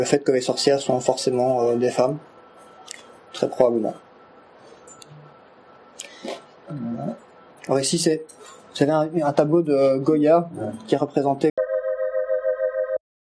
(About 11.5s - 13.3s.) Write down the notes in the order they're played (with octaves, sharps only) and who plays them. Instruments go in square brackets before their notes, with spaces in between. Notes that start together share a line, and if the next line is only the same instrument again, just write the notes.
[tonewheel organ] C5 D#5